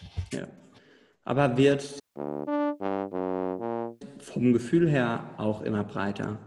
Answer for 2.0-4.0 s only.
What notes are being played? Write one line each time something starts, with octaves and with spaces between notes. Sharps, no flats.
D2
D4
G2
F#2
A#2